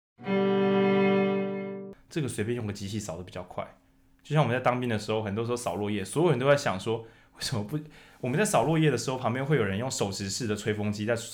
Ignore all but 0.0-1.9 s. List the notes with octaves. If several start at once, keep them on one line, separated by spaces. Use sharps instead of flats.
B2 D3 G3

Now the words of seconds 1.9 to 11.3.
这个随便用个机器扫得比较快。就像我们在当兵的时候，很多时候扫落叶，所有人都在想说。为什么不？我们在扫落叶的时候，旁边会有人用手持式的吹风机在